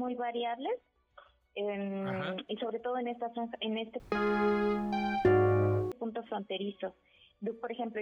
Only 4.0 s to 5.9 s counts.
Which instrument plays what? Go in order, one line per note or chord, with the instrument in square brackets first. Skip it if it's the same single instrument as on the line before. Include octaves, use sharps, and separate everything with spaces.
[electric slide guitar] G#3 F4 [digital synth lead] G#4
[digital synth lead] G5
[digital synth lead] G#2 [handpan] F#4 [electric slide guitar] D5 F5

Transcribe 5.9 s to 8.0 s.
punto fronterizo. Por ejemplo,